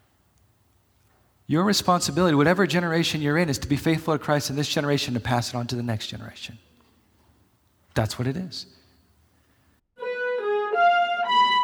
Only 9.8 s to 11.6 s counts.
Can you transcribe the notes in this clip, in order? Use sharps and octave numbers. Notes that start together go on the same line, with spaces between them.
B4
G#4
F5
B5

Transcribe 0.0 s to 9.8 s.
Your responsibility, whatever generation you're in, is to be faithful to Christ in this generation to pass it on to the next generation. That's what it is.